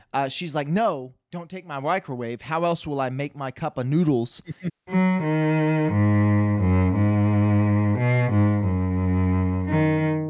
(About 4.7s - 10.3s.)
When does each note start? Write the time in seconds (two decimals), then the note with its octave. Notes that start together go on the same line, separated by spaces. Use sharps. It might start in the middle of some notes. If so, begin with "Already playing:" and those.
4.89 F#3
5.23 D#3
5.92 G#2
6.60 F#2
6.95 G#2
7.98 B2
8.31 G#2
8.66 F#2
9.68 D#3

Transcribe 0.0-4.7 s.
Uh, she's like, No, don't take my microwave. How else will I make my cup of noodles?